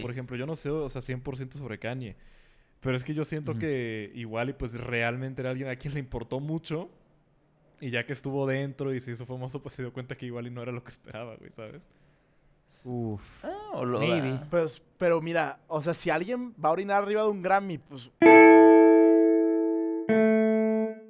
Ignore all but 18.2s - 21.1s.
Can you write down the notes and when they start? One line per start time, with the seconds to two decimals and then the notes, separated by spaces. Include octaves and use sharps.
18.22 E4 A4
20.09 A3